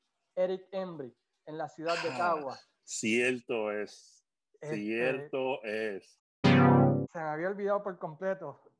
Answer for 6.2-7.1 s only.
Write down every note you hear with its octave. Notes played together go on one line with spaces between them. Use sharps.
G#2 C#3 F3 G3 B3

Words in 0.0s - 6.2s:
Eric Embry, en la ciudad de ah, Cagua. cierto es. Este, cierto es.